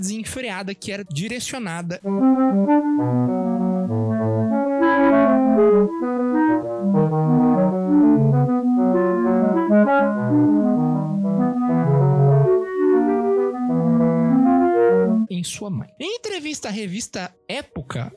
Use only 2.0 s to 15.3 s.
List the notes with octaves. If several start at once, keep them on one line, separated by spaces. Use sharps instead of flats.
G3
C4
C4
G3
D4
D4
B2
B3
F#3
A#3
F#3
A#3
A2
A3
A2
A3
C#4
C#4
E4
C#4
A3
C4
A3
G#4
G3
E4
B3
B3
D#4
A#2
A#2
G3
D#3
D#3
B3
D#3
F#3
F#3
D4
A3
C#3
B3
B3
B3
F#3
F4
A#3
F#3
G#3
E4
G#3
C#4
G#3
B2
D4
G#3
B3
D#3
G3
G3
E3
B3
B3
E3
C#3
F#3
C#3
A3
F#4
F#4
D4
A#3
G4
G4
B3
B3
E3
A#3
E3
A#3
C4
F4
F4
A#4
F#3
A3